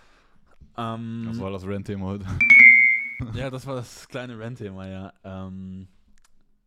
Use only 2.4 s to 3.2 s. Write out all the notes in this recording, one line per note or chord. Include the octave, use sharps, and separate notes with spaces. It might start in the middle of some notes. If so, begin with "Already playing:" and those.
D7
C#7
C7